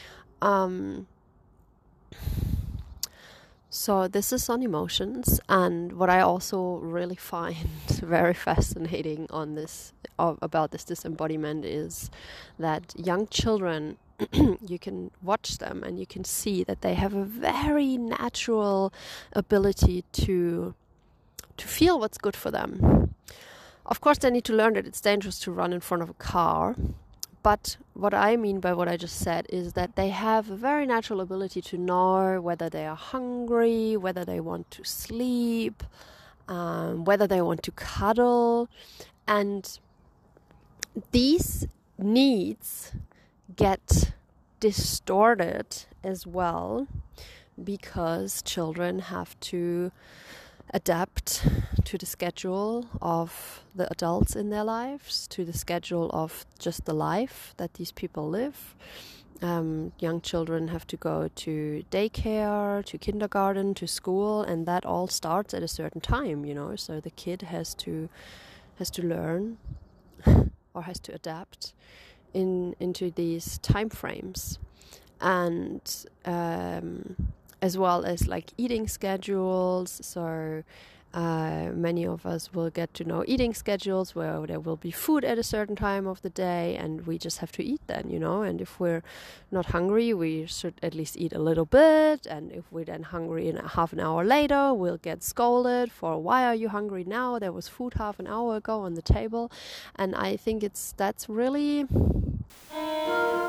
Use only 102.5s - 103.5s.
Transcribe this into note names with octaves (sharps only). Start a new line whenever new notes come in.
D#4 E4
F4 A#4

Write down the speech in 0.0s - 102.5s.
Um, so this is on emotions, and what I also really find very fascinating on this about this disembodiment is that young children you can watch them and you can see that they have a very natural ability to to feel what's good for them. Of course, they need to learn that it's dangerous to run in front of a car but what I mean by what I just said is that they have a very natural ability to know whether they are hungry, whether they want to sleep, um, whether they want to cuddle. And these needs get distorted as well because children have to adapt to the schedule of the adults in their lives, to the schedule of just the life that these people live. Um, young children have to go to daycare, to kindergarten, to school, and that all starts at a certain time, you know. So the kid has to has to learn or has to adapt in into these time frames, and um, as well as like eating schedules. So uh, many of us will get to know eating schedules where there will be food at a certain time of the day, and we just have to eat then, you know. And if we're not hungry, we should at least eat a little bit. And if we're then hungry in half an hour later, we'll get scolded for why are you hungry now? There was food half an hour ago on the table, and I think it's that's really